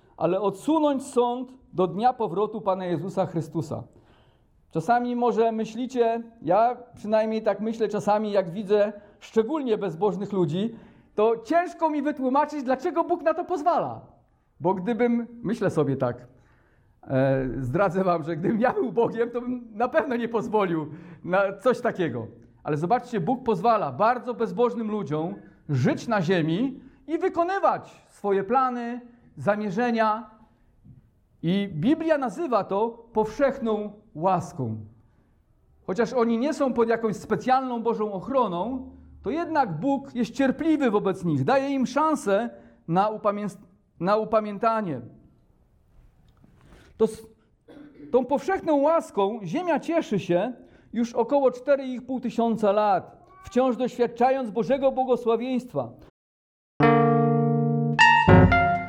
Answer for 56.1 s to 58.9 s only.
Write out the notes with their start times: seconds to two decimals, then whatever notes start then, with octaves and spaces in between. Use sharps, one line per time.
56.80 D3 A#3
57.99 A5 A#5
58.28 G#1 F2 F#3
58.52 F5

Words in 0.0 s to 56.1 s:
ale odsunąć sąd do dnia powrotu Pana Jezusa Chrystusa. Czasami może myślicie, ja przynajmniej tak myślę czasami, jak widzę szczególnie bezbożnych ludzi, to ciężko mi wytłumaczyć, dlaczego Bóg na to pozwala. Bo gdybym, myślę sobie tak, e, zdradzę wam, że gdybym ja był Bogiem, to bym na pewno nie pozwolił na coś takiego. Ale zobaczcie, Bóg pozwala bardzo bezbożnym ludziom żyć na ziemi i wykonywać swoje plany, zamierzenia. I Biblia nazywa to powszechną łaską. Chociaż oni nie są pod jakąś specjalną Bożą ochroną, to jednak Bóg jest cierpliwy wobec nich, daje im szansę na, upamię na upamiętanie. To, tą powszechną łaską Ziemia cieszy się już około 4,5 tysiąca lat, wciąż doświadczając Bożego błogosławieństwa,